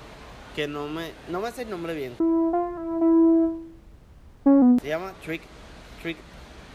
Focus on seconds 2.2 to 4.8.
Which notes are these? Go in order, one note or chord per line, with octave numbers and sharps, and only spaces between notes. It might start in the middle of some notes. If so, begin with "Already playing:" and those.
Already playing: E4
F4
E4
E4
C#4
B3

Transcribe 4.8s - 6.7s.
Se llama Trick Trick.